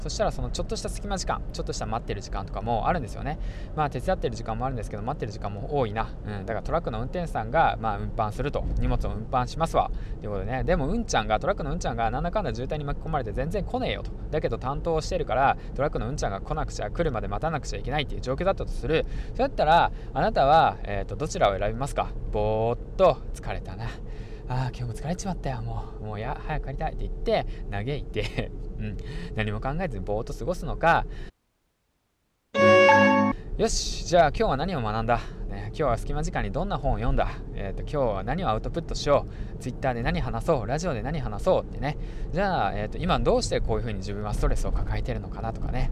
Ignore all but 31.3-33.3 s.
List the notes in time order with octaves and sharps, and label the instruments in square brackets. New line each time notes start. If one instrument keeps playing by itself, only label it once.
[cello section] G#2 F#4 [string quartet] C#5
[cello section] G#2 C4 [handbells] A5 G#6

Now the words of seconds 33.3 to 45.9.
よしじゃあ今日は何を学んだ、今日は隙間時間にどんな本を読んだ、えーと、今日は何をアウトプットしよう？Twitter で何話そう？ラジオで何話そう？ってね。じゃあ、えーと、今どうしてこういうふうに自分はストレスを抱えてるのかなとかね。